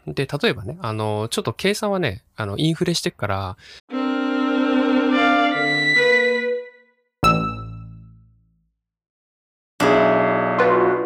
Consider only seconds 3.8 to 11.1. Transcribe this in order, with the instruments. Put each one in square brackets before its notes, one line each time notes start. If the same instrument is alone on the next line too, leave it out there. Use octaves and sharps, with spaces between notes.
[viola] C4 A#4 [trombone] D4
[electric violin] D5 F5
[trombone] D3 [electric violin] B6
[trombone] A#3 [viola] B4
[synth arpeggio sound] A1 E6
[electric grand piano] B1 G#4 [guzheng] D4 E4
[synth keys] F4 F#4 B4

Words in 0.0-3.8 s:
で、例えばね、あの、ちょっと計算はね、あの、インフレしてから、